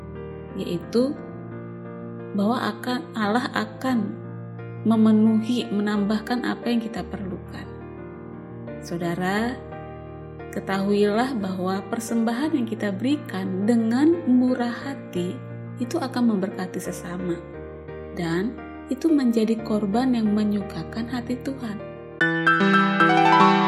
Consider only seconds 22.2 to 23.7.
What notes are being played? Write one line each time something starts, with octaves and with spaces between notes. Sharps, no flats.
E3 F#6 A6
E6 G6
G3
E6 G6
E3 E6 G6
F#5
G5
A5
B5
G3 A5 C#6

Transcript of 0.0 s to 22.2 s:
Yaitu bahwa akan Allah akan memenuhi, menambahkan apa yang kita perlukan. Saudara, ketahuilah bahwa persembahan yang kita berikan dengan murah hati itu akan memberkati sesama, dan itu menjadi korban yang menyukakan hati Tuhan.